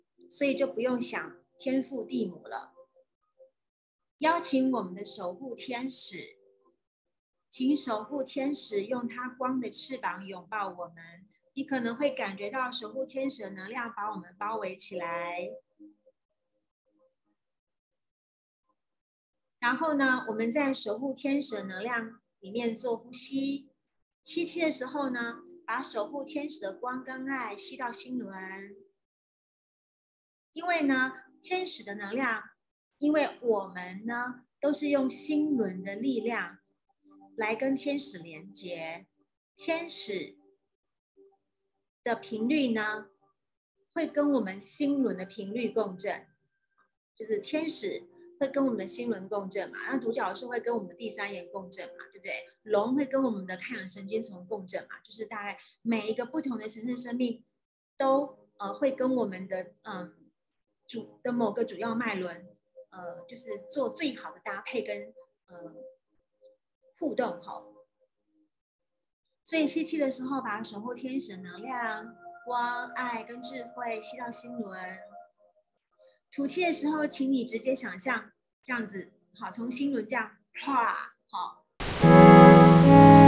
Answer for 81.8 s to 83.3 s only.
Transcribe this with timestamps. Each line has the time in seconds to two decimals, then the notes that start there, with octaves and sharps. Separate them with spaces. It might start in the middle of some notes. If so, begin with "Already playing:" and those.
82.03 E3 F#3 B3 E4 G#4 C#5
82.83 G#2 G#3 C#4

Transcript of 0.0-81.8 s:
所以就不用想天父地母了。邀请我们的守护天使，请守护天使用它光的翅膀拥抱我们。你可能会感觉到守护天使的能量把我们包围起来，然后呢，我们在守护天使的能量里面做呼吸。吸气的时候呢，把守护天使的光跟爱吸到心轮，因为呢，天使的能量，因为我们呢都是用心轮的力量来跟天使连接，天使。的频率呢，会跟我们心轮的频率共振，就是天使会跟我们的心轮共振嘛，那独角兽会跟我们的第三眼共振嘛，对不对？龙会跟我们的太阳神经丛共振嘛，就是大概每一个不同的神圣生命都呃会跟我们的嗯主的某个主要脉轮呃就是做最好的搭配跟呃互动哈。所以吸气的时候，把守护天使能量、光、爱跟智慧吸到心轮；吐气的时候，请你直接想象这样子，好，从心轮这样，啪，好，